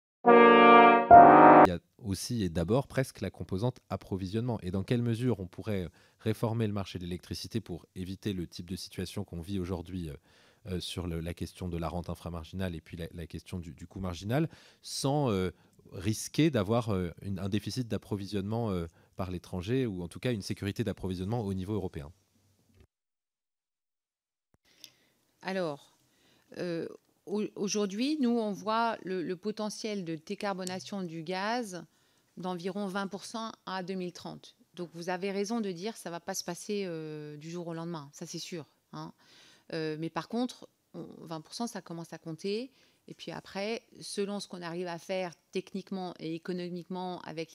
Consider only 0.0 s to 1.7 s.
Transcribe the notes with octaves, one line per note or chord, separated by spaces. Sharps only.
D3 F#3 A#3
G#2 D#3 F#3 B3 D4 F5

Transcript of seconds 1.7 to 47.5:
y a aussi et d'abord presque la composante approvisionnement. Et dans quelle mesure on pourrait réformer le marché de l'électricité pour éviter le type de situation qu'on vit aujourd'hui euh, euh, sur la question de la rente inframarginale et puis la, question du, coût marginal, sans euh, risquer d'avoir un déficit d'approvisionnement par l'étranger ou en tout cas une sécurité d'approvisionnement au niveau européen Alors, Aujourd'hui, nous, on voit le, potentiel de décarbonation du gaz d'environ 20% à 2030. Donc vous avez raison de dire que ça ne va pas se passer du jour au lendemain, ça c'est sûr. Hein. mais par contre, 20%, ça commence à compter. Et puis après, selon ce qu'on arrive à faire techniquement et économiquement avec